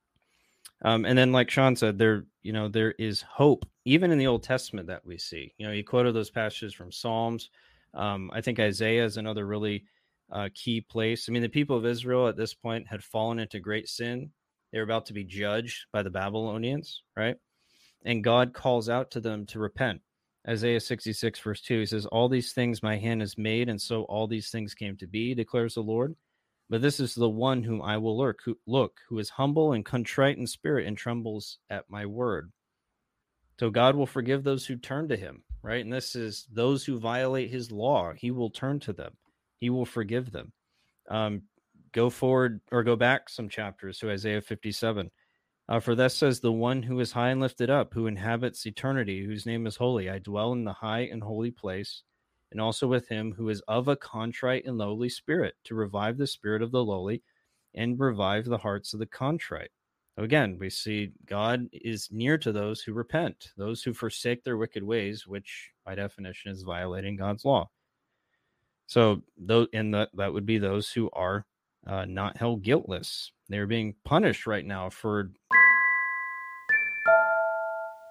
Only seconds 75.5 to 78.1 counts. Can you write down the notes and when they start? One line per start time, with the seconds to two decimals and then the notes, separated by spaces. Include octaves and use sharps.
75.51 C6 G#6 B6
76.69 A6 D7
77.06 E5 A5 F6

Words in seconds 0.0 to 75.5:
Um, and then, like Sean said, there, you know, there is hope even in the Old Testament that we see. You know, he quoted those passages from Psalms. Um, I think Isaiah is another really uh, key place. I mean, the people of Israel at this point had fallen into great sin. They were about to be judged by the Babylonians, right? And God calls out to them to repent. Isaiah 66, verse 2, he says, All these things my hand has made, and so all these things came to be, declares the Lord. But this is the one whom I will look who, look, who is humble and contrite in spirit and trembles at my word. So God will forgive those who turn to him, right? And this is those who violate his law. He will turn to them, he will forgive them. Um, go forward or go back some chapters to Isaiah 57. Uh, for thus says the one who is high and lifted up, who inhabits eternity, whose name is holy. I dwell in the high and holy place and also with him who is of a contrite and lowly spirit, to revive the spirit of the lowly and revive the hearts of the contrite. Again, we see God is near to those who repent, those who forsake their wicked ways, which by definition is violating God's law. So, those and that that would be those who are uh, not held guiltless. They're being punished right now for